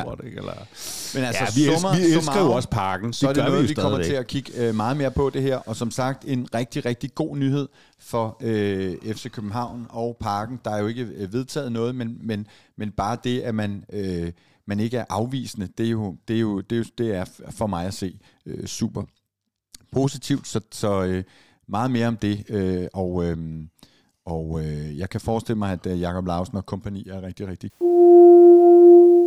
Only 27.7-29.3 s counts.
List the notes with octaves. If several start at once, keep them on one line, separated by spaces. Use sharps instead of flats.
F4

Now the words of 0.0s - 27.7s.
lort? Ikke? Eller, Men altså, ja, vi, summa vi elsker jo også parken. så er det gør noget, vi kommer til at kigge øh, meget mere på det her. Og som sagt, en rigtig, rigtig god nyhed for øh, FC København og Parken. Der er jo ikke øh, vedtaget noget, men, men, men bare det, at man, øh, man ikke er afvisende, det er jo, det er jo, det er, jo, det er for mig at se øh, super positivt. Så, så øh, meget mere om det. Øh, og øh, og øh, jeg kan forestille mig, at øh, Jakob Lausen og kompagni er rigtig, rigtig